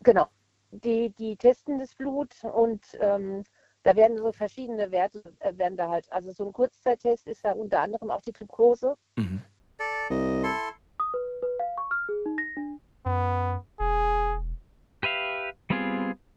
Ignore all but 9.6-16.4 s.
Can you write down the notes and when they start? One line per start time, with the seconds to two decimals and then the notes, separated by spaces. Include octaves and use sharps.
9.79 A4 D5
10.10 C2 D#5
10.43 E4 A4 C6
11.00 D#6
11.14 B4
11.42 B4
11.59 F5
11.78 C#6
11.91 F6
12.09 G#4
12.26 D#4
12.38 A#6
12.57 D4
13.06 F#2 B3
13.80 E1 G#4
15.03 G4 B4 E5 F5
15.70 G3 B3 C4 F4 G#4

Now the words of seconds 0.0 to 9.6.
Genau. Die, die testen das Blut und ähm, da werden so verschiedene Werte, äh, werden da halt, also so ein Kurzzeittest ist ja unter anderem auch die Glukose, Mhm.